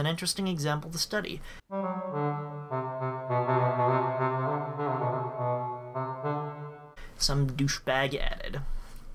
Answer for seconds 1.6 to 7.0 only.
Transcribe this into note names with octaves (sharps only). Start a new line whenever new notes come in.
G3
F#3
D3
C3
C3
B2
C3
B2
B2
C3
C3
C3
D3
D3
C3
B2
C3
B2
C3
D3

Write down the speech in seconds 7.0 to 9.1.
Some douchebag added.